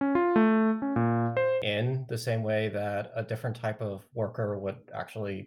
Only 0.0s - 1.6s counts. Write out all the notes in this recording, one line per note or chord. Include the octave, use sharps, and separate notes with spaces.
C#4
F4
A3
C#4
A#2
C5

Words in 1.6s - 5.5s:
in the same way that a different type of worker would actually